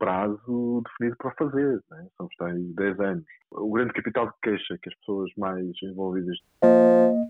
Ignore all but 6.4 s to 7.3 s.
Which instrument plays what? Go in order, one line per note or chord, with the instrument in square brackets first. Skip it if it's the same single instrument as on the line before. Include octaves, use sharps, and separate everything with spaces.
[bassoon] F3 [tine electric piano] A#3 D#5